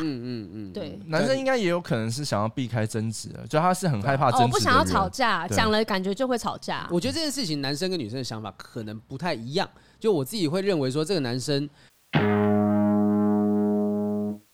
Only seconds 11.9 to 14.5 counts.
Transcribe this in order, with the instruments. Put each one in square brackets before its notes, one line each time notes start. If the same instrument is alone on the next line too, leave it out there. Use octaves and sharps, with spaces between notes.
[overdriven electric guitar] D2 G#2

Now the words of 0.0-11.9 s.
嗯嗯嗯，对。男生应该也有可能是想要避开争执，就他是很害怕争执，我不想要吵架，讲了感觉就会吵架。我觉得这件事情，男生跟女生的想法可能不太一样。就我自己会认为说，这个男生